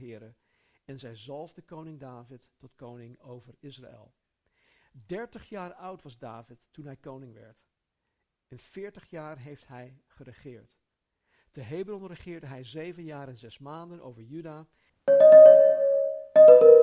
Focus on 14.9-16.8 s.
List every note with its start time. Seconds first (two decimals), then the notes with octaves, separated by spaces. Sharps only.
15.08 C#5
15.20 D#5
15.32 D#5
15.46 C#5
16.36 D#5
16.48 B4
16.61 A#4